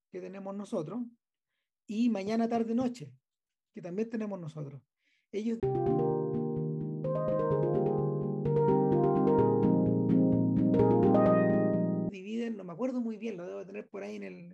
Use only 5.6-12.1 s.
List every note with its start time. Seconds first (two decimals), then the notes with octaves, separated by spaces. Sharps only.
5.63 C3 G4
5.75 F4
5.86 D#3 A#3 D4 G4
5.99 A#4
6.11 C3
6.34 D#3 A#3 D4
6.56 D#3
6.81 G#3 D#4
7.04 D#3 C5
7.15 D#5
7.28 G#3 D#4 C5
7.39 A#4
7.51 D3 G#4
7.63 F4
7.74 G3 A#3 G4
7.86 G#4
7.98 D3
8.21 G3 A#3
8.45 D3 A#4
8.56 A#4
8.68 G3 C4 D#4 G4
8.91 D3 F4
9.04 G4
9.15 G3 C4 D#4
9.27 A#4
9.38 A#2 G#4
9.63 F3 G#3 C4 D#4
9.86 A#2
10.09 F3 G#3 C4 D#4
10.32 A#2
10.57 G3 C4 D#4
10.74 A#4
10.79 A#2 G#4
10.91 F4
11.03 G3 C4 D#4 G4
11.14 D#5
11.26 F3 D#5
11.50 G#3 D#4
11.73 F3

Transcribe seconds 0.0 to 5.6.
que tenemos nosotros y mañana, tarde, noche, que también tenemos nosotros. Ellos